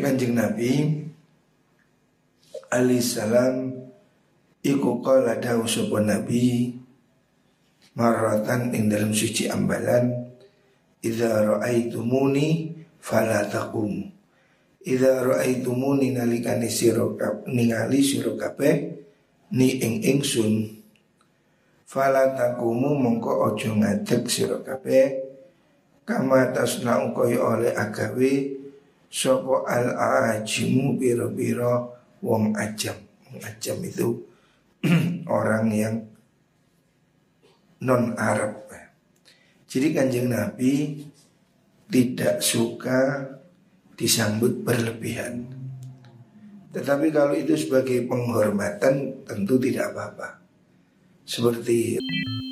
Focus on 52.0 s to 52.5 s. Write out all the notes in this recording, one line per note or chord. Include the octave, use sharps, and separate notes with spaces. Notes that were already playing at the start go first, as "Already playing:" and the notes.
Already playing: C4
E3 G3
A2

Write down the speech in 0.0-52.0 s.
kanjeng Nabi Alaihissalam Iku qala dawu Nabi Maratan ing dalam suci ambalan Idza ra'aitumuni fala taqum. Idza ra'aitumuni nalikani sira ningali sira kabeh ni ing ingsun fala taqumu mongko aja ngadeg sira kabeh kama tasna'u kaya oleh agawe sapa al ajimu biro-biro wong ajam. Wong ajam itu orang yang non Arab. Jadi kanjeng Nabi tidak suka disambut berlebihan. Tetapi kalau itu sebagai penghormatan tentu tidak apa-apa. Seperti